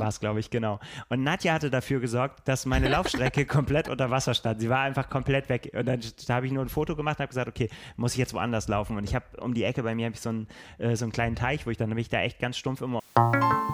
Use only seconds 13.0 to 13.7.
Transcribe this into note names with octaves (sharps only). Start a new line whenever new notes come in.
A#2
C#4
A5 C6
A3